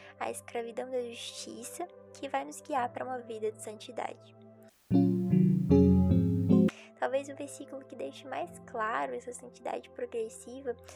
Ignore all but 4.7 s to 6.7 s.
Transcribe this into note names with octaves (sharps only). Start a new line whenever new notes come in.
A#2 F#3 C#4 F4
C3 D#3 F#3
F2 C3 F#3 C#4 G#4
G#2 F3 C4
F3 G#3 C4 F#4 C5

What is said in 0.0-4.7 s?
à escravidão da justiça que vai nos guiar para uma vida de santidade.